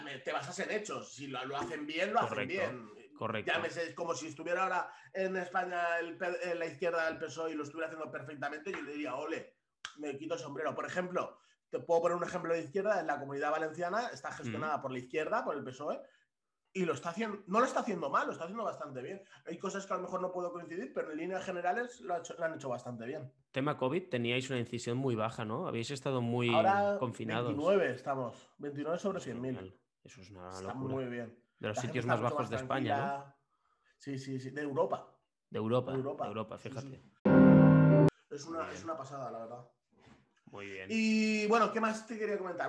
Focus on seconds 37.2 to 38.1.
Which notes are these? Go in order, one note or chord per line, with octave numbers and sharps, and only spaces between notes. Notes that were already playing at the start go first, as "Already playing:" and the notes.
G2 D#3 C4
C3 D#3 D4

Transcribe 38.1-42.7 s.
Es, una, es una pasada, la verdad. Muy bien. Y bueno, ¿qué más te quería comentar?